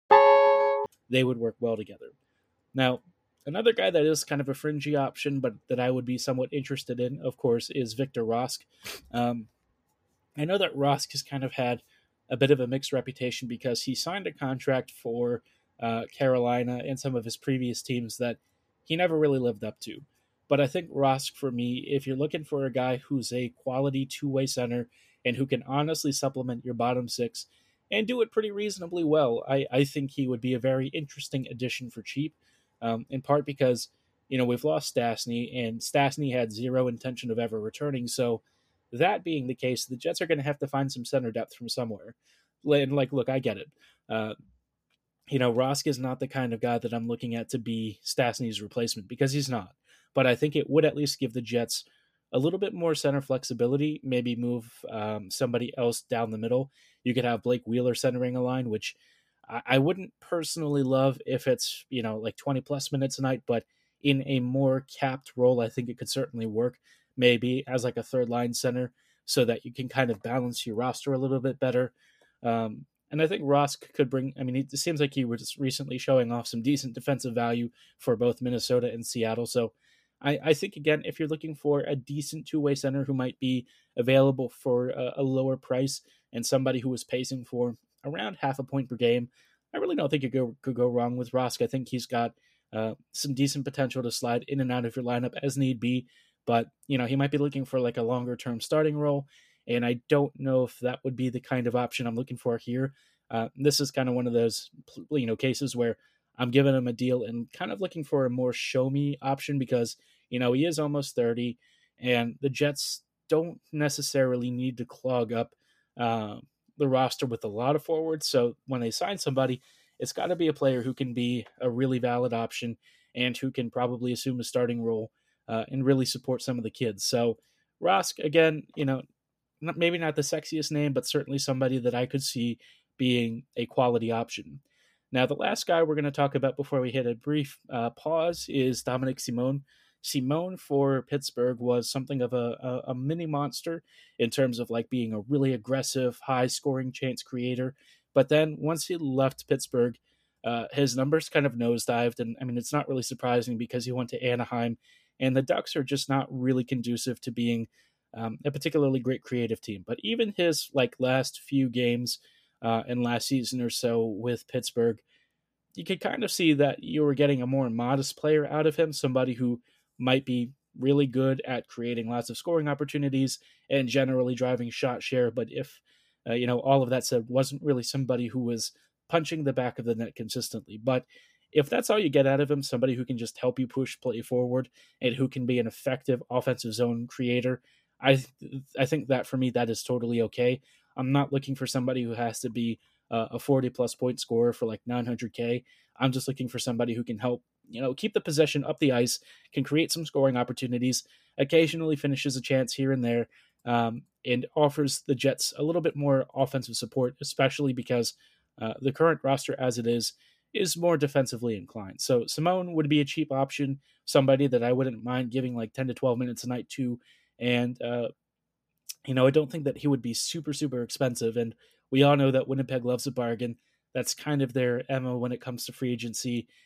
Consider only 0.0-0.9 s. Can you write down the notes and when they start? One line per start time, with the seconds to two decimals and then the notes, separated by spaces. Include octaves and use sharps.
0.11 G#4 C#5 A5 B5